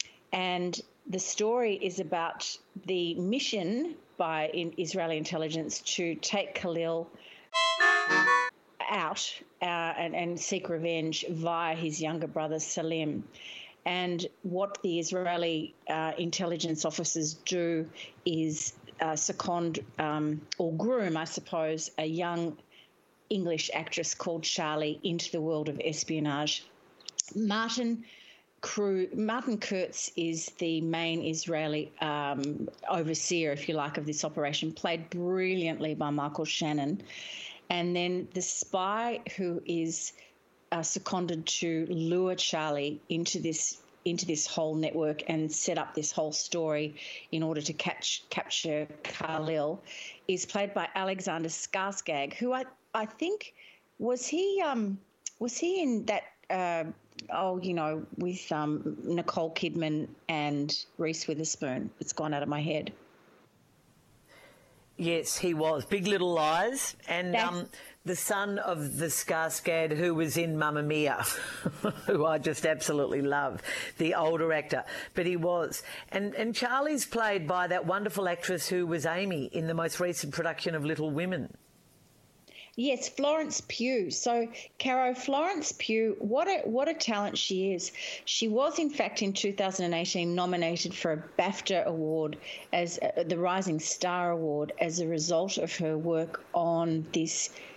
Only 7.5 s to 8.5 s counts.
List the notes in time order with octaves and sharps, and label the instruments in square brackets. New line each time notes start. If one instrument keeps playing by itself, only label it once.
[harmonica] E5 C6
[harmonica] F4 F#4 G#4 [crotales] A6
[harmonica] D#3 F#3 A#3
B4 C#6